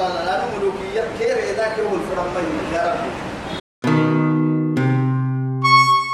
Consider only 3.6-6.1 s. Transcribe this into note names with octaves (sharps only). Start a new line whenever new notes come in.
B2 D#3
C3
C#6